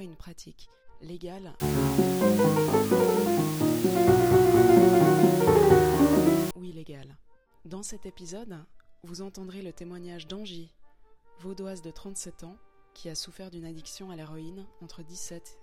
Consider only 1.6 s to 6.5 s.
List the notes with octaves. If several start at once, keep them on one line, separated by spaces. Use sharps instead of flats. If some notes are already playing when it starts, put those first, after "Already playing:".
Already playing: D2
C#3
F#3
G#2 C5
B4
D#3
A#4
G#1
A4
F#3 B4
A#4
A4
G#2 A#4
F4
D#3
A#2 D#4
F#3
F4
B1 F#4
F4
B1 F#4
F4
A#2 F#4
F4
F#3 F#4
F4
D#3 F#4
F4
F#3
A#4
D#2 A4
G#4
G4
D#2 F#4
D#3
D4
F#3 D#4
E4